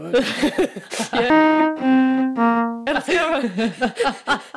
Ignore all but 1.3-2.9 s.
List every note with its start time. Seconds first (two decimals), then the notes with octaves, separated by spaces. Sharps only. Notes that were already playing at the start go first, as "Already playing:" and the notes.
Already playing: D#4
1.79 C4
2.37 A#3